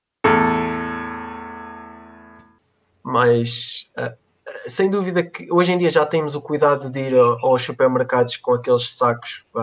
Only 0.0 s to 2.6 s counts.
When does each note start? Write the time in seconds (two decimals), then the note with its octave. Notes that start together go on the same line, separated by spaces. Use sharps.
0.24 E2 A2 A4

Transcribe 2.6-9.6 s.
mas uh, sem dúvida que hoje em dia já temos o cuidado de ir aos supermercados com aqueles sacos